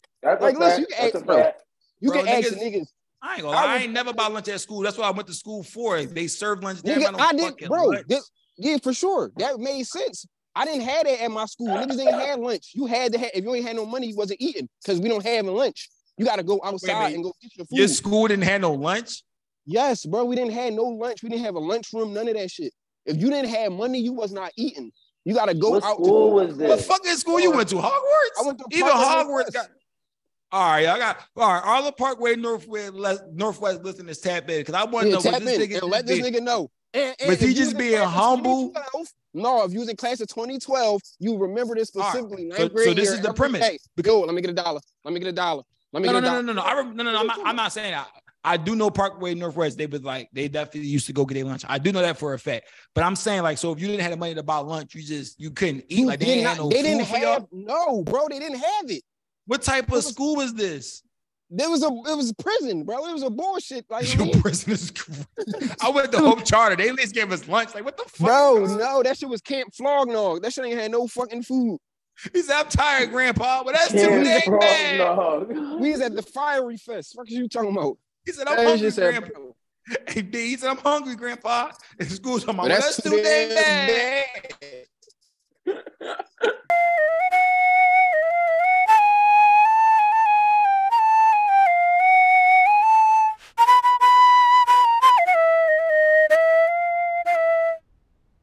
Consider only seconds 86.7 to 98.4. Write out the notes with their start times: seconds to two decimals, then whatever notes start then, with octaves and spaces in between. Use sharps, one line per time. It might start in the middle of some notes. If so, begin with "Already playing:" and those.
Already playing: F5
86.98 D#5
87.08 E5
87.20 F#5
87.31 F#5
88.13 D#5
88.23 E5
88.31 F5
88.48 E5
88.60 F5
88.65 F#5
88.87 A5
88.98 G#5
89.65 A5
89.99 G#5
90.12 A5
90.26 G#5
90.65 G5
90.91 A#5
90.99 A5
91.33 G#5
91.49 G5
91.66 F5
92.00 F#5
92.66 G#5
92.83 A5
93.58 A#5
93.67 B5
93.83 B5
94.00 B5
94.67 B5
94.85 A#5
95.01 C6
95.09 B5
95.18 F5
95.26 F#5
95.34 E5
95.68 D#5
95.79 E5
95.90 D#5
96.30 D#5
96.35 E5
96.68 F5
97.25 F5
97.35 E5